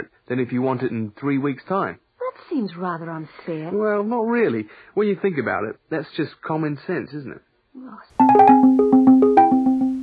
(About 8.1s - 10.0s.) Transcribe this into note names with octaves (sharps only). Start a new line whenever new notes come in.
C4 A5
G#5
G#4 G5
C4 G#5
C4
G#4
C4
C4
G#4
E4 G5
C4
C4
C4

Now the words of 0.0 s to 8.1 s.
it than if you want it in three weeks' time. That seems rather unfair. Well, not really. When you think about it, that's just common sense, isn't it? Well, I